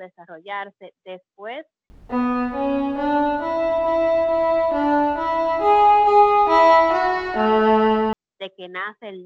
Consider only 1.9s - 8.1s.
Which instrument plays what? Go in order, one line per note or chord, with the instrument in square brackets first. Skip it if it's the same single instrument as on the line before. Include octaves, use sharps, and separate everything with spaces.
[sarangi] B3
C#4
D4
E4
E4
E4
D4
E4
G#4
G#4
E4
F#4
A3